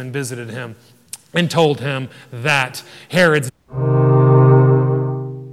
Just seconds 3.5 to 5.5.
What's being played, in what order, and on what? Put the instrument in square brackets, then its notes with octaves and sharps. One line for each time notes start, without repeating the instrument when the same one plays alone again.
[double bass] C3 D#3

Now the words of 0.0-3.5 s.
and visited him and told him that Herod's